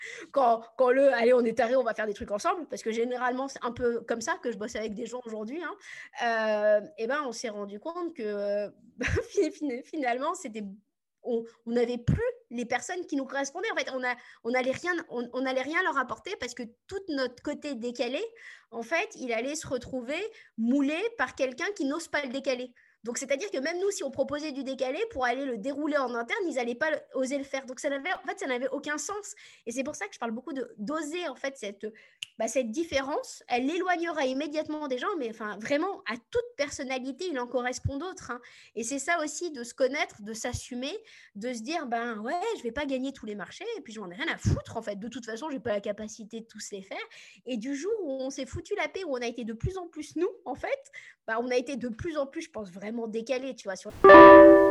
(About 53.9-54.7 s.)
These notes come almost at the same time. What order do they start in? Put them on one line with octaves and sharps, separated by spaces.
G4 D5 E4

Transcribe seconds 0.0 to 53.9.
quand, quand, le, allez, on est taré, on va faire des trucs ensemble. Parce que généralement, c'est un peu comme ça que je bosse avec des gens aujourd'hui. Hein. Euh, et ben, on s'est rendu compte que finalement, c'était on n'avait plus les personnes qui nous correspondaient. En fait, on n'allait on rien, on, rien leur apporter parce que tout notre côté décalé, en fait, il allait se retrouver moulé par quelqu'un qui n'ose pas le décaler. Donc, c'est-à-dire que même nous, si on proposait du décalé pour aller le dérouler en interne, ils n'allaient pas oser le faire. Donc, ça n'avait, en fait, ça n'avait aucun sens. Et c'est pour ça que je parle beaucoup de d'oser, en fait, cette, bah, cette différence. Elle l'éloignera immédiatement des gens, mais enfin, vraiment, à toute personnalité, il en correspond d'autres. Hein. Et c'est ça aussi de se connaître, de s'assumer, de se dire, ben ouais, je vais pas gagner tous les marchés, et puis j'en ai rien à foutre, en fait. De toute façon, j'ai pas la capacité de tous les faire. Et du jour où on s'est foutu la paix, où on a été de plus en plus nous, en fait, bah, on a été de plus en plus, je pense, vraiment décalé, tu vois, sur